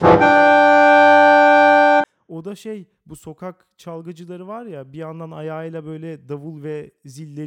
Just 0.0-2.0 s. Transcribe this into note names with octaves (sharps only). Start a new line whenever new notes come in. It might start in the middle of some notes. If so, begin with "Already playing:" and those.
E2 G2 B2 E3 F3
D4 G5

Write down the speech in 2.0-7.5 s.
O da şey bu sokak çalgıcıları var ya bir yandan ayağıyla böyle davul ve zille